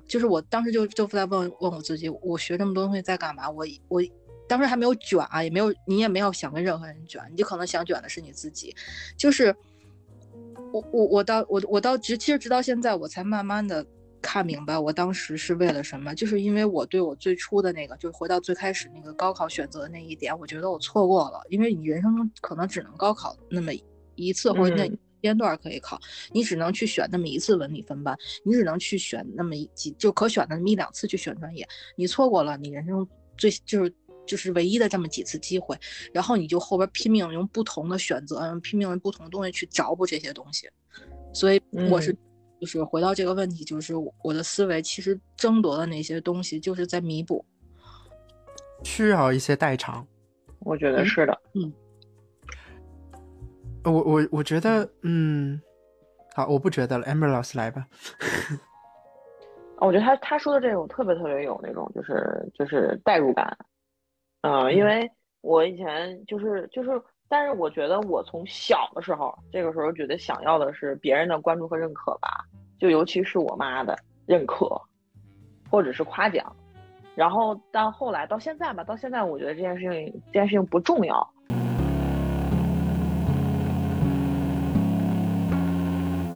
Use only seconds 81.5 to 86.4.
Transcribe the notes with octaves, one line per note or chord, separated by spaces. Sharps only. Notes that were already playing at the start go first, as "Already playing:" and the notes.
Already playing: B2 F#3 A#3
C#2 C#3 F3
D#2 C#3 F3 G#3
F2 C#3 G#3
D#2 C#3 F#3 C#4
G#2 F3 G#3 C#4
F2 F3 G#3 C#4